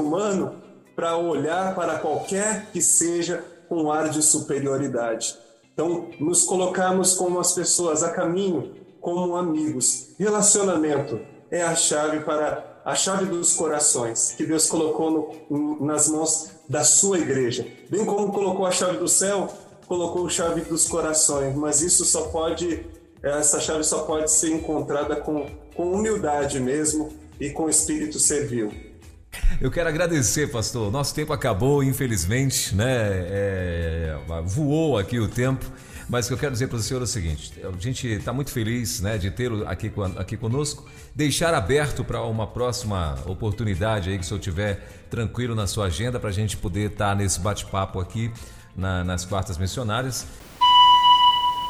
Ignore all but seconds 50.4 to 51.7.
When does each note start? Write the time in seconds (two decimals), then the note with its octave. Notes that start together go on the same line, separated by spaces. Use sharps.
50.61 B5